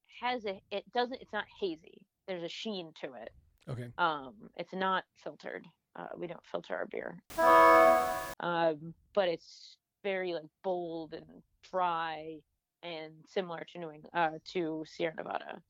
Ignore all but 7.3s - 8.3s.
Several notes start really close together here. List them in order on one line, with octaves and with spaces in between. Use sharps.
E4 B3 C#5